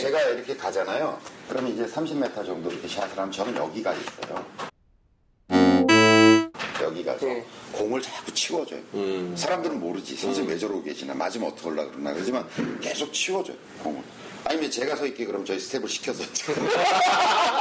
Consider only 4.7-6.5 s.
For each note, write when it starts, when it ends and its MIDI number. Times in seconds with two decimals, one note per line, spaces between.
5.51 5.79 42
5.51 5.85 58
5.51 5.85 60
5.89 6.32 45
5.89 6.43 64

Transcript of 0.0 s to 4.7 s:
제가 이렇게 가잖아요. 그러면 이제 30m 정도 이렇게 샷을 하면 저는 여기 가 있어요.